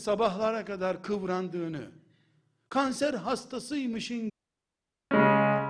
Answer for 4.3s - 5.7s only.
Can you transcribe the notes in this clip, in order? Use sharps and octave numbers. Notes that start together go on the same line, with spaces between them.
C#3 G#3 C#4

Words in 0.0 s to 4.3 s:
sabahlara kadar kıvrandığını, kanser hastasıymışın